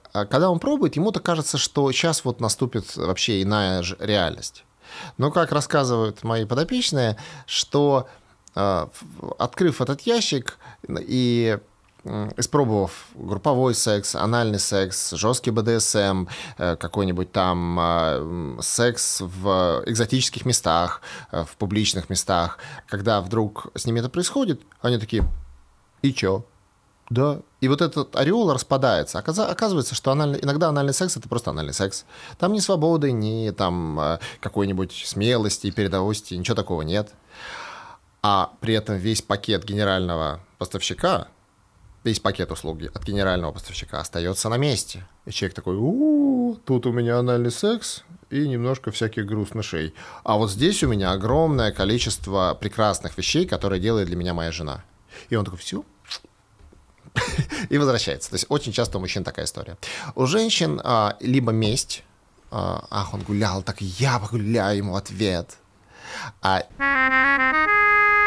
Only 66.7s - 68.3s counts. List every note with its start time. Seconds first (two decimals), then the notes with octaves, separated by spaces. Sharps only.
66.80 C#4
66.95 C4
67.09 C4
67.23 C#4
67.38 C4
67.52 D#4
67.67 G#4